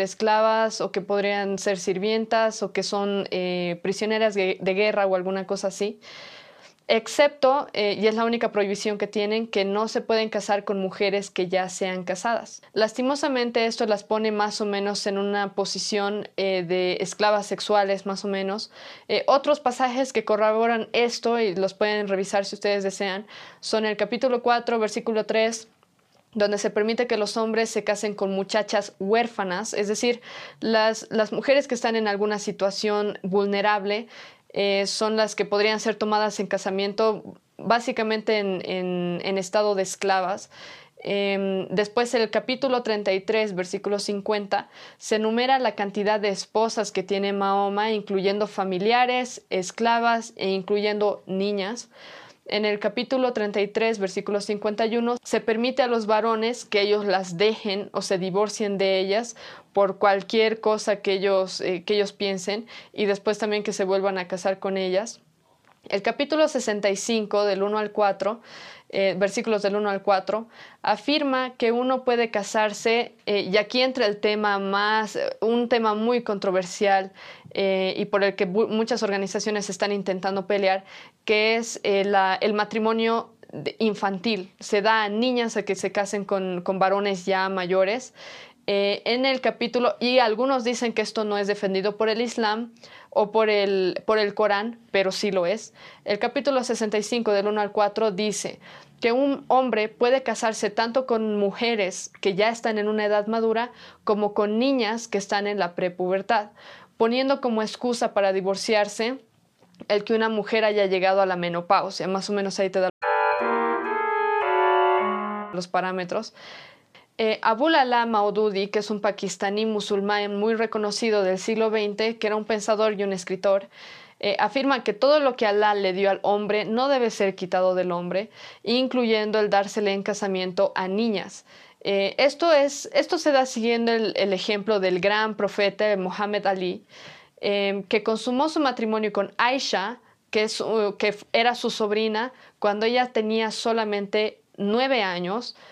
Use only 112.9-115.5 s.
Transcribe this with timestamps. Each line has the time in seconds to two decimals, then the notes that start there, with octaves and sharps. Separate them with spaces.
113.02 A4 B4 D5 G5 G#5 F6
113.40 A#3 E4 F4 G4 A#4
113.85 G#4 A4 G#5
114.41 F#4 C#5 D5 F5 A5 B5
114.99 G#3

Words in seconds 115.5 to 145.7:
los parámetros. Eh, Abul Ala Maududi, que es un pakistaní musulmán muy reconocido del siglo XX, que era un pensador y un escritor, eh, afirma que todo lo que Alá le dio al hombre no debe ser quitado del hombre, incluyendo el dársele en casamiento a niñas. Eh, esto, es, esto se da siguiendo el, ejemplo del gran profeta Muhammad Ali, em, que consumó su matrimonio con Aisha, que, que era su sobrina, cuando ella tenía solamente nueve años,